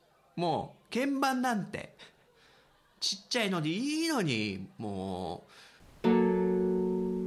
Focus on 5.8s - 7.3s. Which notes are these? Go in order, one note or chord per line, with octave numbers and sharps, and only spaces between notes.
F#3 A#3 A4